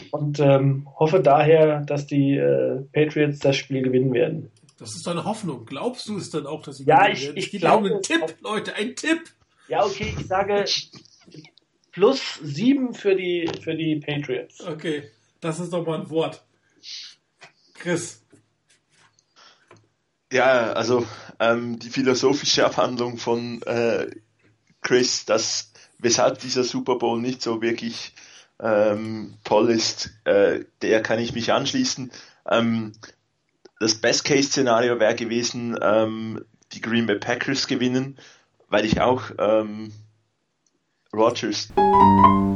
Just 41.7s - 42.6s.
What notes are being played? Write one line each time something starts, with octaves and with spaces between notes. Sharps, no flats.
G3 G#5
B5
G2 A#5
B5
G2 C6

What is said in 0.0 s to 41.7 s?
und ähm, hoffe daher, dass die äh, Patriots das Spiel gewinnen werden. Das ist deine Hoffnung. Glaubst du es dann auch, dass sie ja, gewinnen ich, werden? Ich, ich glaube, ein Tipp, Leute, ein Tipp. Ja, okay, ich sage plus sieben für die für die Patriots. Okay, das ist doch mal ein Wort. Chris. Ja, also ähm, die philosophische Abhandlung von äh, Chris, dass weshalb dieser Super Bowl nicht so wirklich ähm, toll ist, äh, der kann ich mich anschließen. Ähm, das Best-Case-Szenario wäre gewesen, ähm, die Green Bay Packers gewinnen, weil ich auch ähm, Rogers